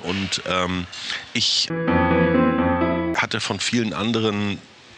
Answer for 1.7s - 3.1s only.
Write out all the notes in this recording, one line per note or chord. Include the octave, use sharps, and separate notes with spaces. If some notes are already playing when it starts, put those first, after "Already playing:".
Already playing: E3
F2
E3
C4
F2
E4